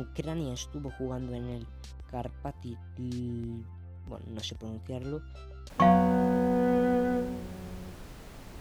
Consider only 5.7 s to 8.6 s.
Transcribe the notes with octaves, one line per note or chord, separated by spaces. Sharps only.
F2 F#3 B3 F5 C#6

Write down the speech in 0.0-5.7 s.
Ucrania estuvo jugando en el Karpati, bueno, no sé pronunciarlo,